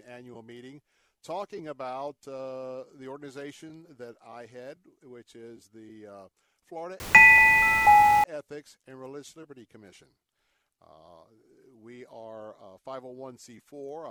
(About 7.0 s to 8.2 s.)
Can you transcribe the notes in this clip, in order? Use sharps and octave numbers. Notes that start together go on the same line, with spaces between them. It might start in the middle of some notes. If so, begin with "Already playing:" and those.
A5 B6 D#7
A5
E6
G#5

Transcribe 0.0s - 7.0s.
annual meeting talking about uh, the organization that I head, which is the uh, Florida